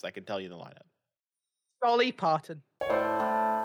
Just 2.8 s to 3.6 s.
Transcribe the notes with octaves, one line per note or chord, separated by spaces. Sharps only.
C#5
A2 C5 D5
A2